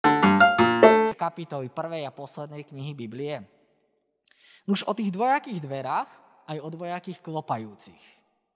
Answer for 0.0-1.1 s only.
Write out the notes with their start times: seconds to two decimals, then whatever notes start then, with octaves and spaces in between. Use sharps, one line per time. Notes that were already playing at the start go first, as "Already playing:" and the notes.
0.04 D3
0.23 G2
0.40 F5
0.58 A#2
0.83 A3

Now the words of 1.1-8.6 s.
kapitoly prvej a poslednej knihy Biblie. Už o tých dvojakých dverách aj o dvojakých klopajúcich.